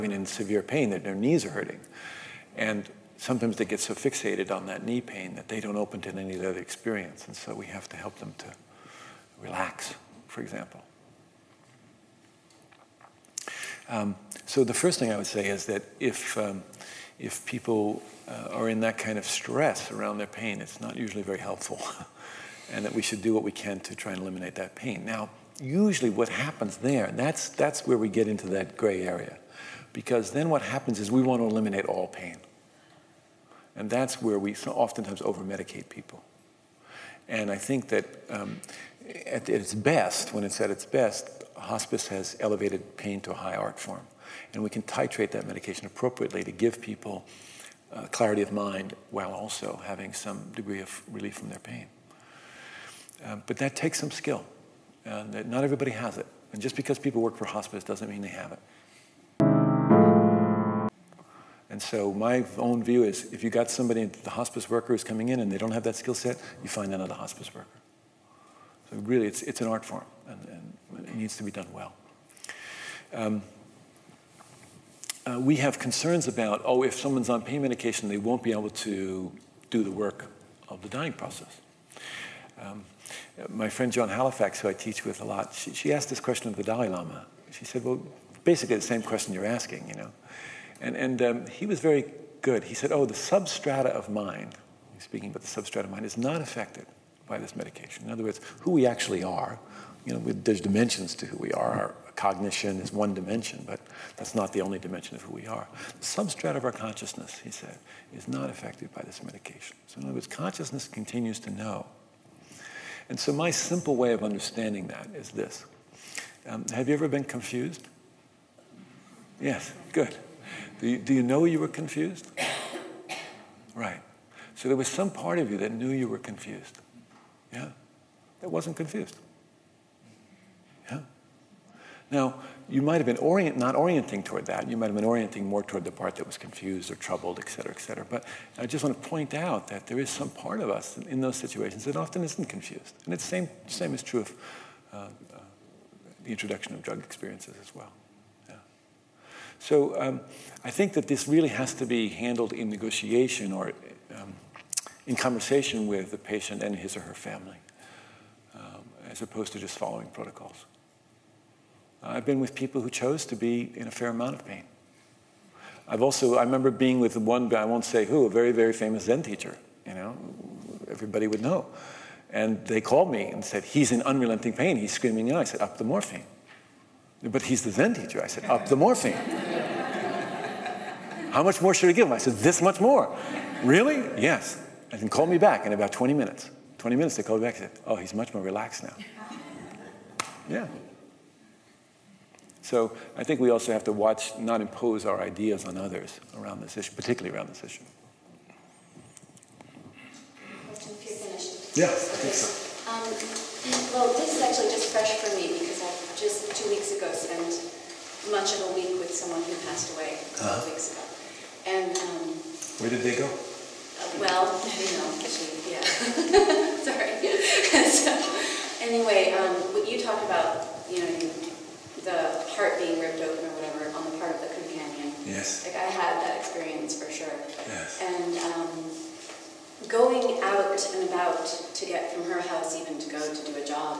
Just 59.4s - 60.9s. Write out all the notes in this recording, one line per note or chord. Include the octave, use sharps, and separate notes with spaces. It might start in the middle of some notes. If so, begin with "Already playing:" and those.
Already playing: C3 D#3 G#3 C#4 E4
A2 F3 G#3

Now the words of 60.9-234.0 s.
And so my own view is if you got somebody, the hospice worker is coming in and they don't have that skill set, you find another hospice worker. So really, it's, it's an art form, and, and it needs to be done well. Um, uh, we have concerns about, oh, if someone's on pain medication, they won't be able to do the work of the dying process. Um, my friend Joan Halifax, who I teach with a lot, she, she, asked this question of the Dalai Lama. She said, well, basically the same question you're asking, you know. And, and um, he was very good. He said, oh, the substrata of mind, speaking about the substrata of mind, is not affected by this medication. In other words, who we actually are, you know, there's dimensions to who we are. Our cognition is one dimension, but that's not the only dimension of who we are. The substrate of our consciousness, he said, is not affected by this medication. So, in other words, consciousness continues to know. And so, my simple way of understanding that is this um, Have you ever been confused? Yes, good. Do you, do you know you were confused? Right. So, there was some part of you that knew you were confused. Yeah? That wasn't confused. Yeah? Now, you might have been orient, not orienting toward that. You might have been orienting more toward the part that was confused or troubled, et cetera, et cetera. But I just want to point out that there is some part of us in those situations that often isn't confused. And it's the same, same is true of uh, uh, the introduction of drug experiences as well. Yeah. So um, I think that this really has to be handled in negotiation or um, in conversation with the patient and his or her family, um, as opposed to just following protocols. I've been with people who chose to be in a fair amount of pain. I've also, I remember being with one I won't say who, a very, very famous Zen teacher, you know, everybody would know. And they called me and said, he's in unrelenting pain, he's screaming out. I said, up the morphine. But he's the Zen teacher. I said, up the morphine. How much more should I give him? I said, this much more. Really? Yes. And then call me back in about 20 minutes. 20 minutes, they called me back and said, oh, he's much more relaxed now. Yeah. So I think we also have to watch, not impose our ideas on others around this issue, particularly around this issue. Question if you're finished. Yeah, I think so. Um, well, this is actually just fresh for me because I just two weeks ago spent much of a week with someone who passed away a couple uh-huh. weeks ago. And um, where did they go? Well, you know, she, yeah. Sorry. so, anyway, um, what you talked about, you know, the heart being ripped open or whatever on the part of the companion. Yes. Like I had that experience for sure. Yes. And um, going out and about to get from her house even to go to do a job